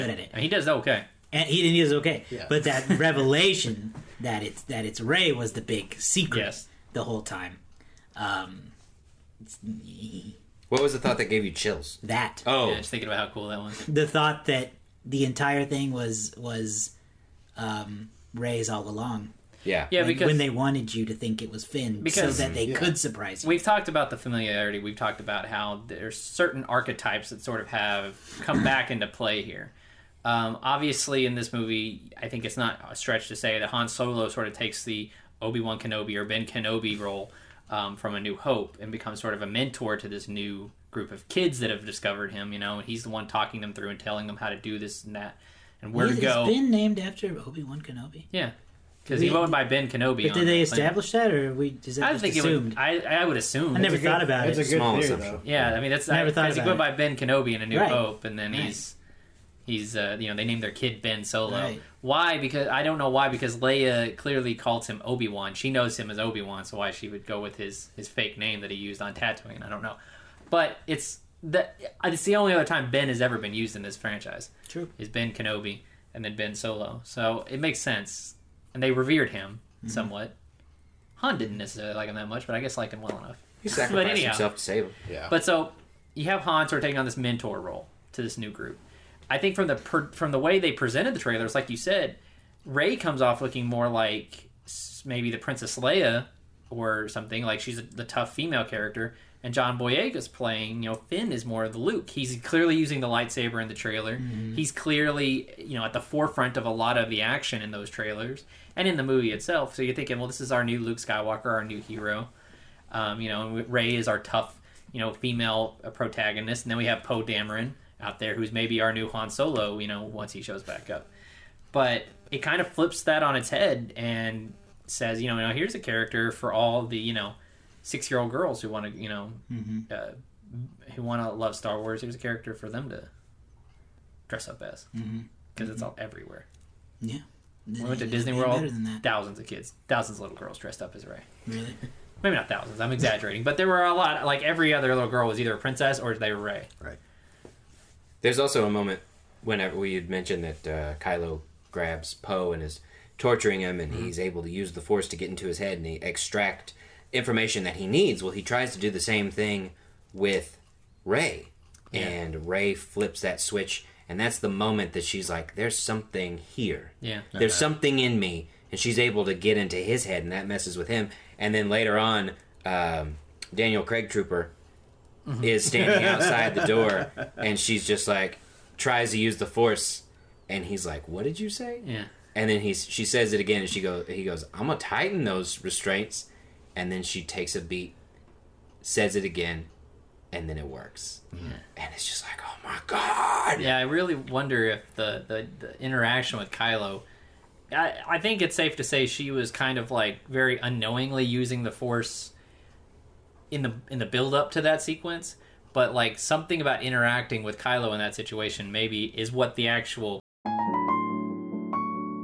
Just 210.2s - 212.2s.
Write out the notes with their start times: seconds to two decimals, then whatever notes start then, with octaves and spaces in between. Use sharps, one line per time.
210.45 A2 G#5
210.59 A#5
210.66 F#3 A3 D4
210.74 B5
210.88 A2 C6
211.09 F#3 A3 D4
211.30 A2
211.51 F#3 A3 D4
211.73 A2 C#6
211.94 F#3 A3 D4